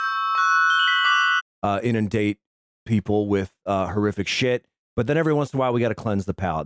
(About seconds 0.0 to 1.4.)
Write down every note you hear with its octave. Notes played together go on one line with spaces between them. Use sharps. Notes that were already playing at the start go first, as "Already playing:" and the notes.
Already playing: C#6 E6 G6
C#6 F#6
G7
F#7
B6
D6 F#6 B6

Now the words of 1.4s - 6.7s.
uh inundate people with uh horrific shit but then every once in a while we got to cleanse the palate.